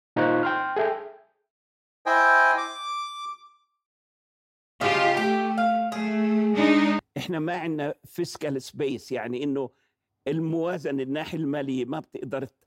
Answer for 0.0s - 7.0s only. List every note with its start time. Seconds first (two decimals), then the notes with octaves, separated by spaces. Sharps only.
0.16 A#2 D#4 F4 C5 C#6 F#6
0.43 G5 C6 F6
0.76 G#4 A4 E5 G5
2.06 E4 C5 D#5 G5 G#5
2.57 D6
4.81 C#3 F3 D#4 F4 G4
5.17 A3 G4
5.58 F5
5.92 A3 G#4
6.54 G#3 D4 D#4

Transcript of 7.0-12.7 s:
إحنا ما عندنا فيسكال سبيس يعني إنه الموازنة الناحية المالية ما بتقدر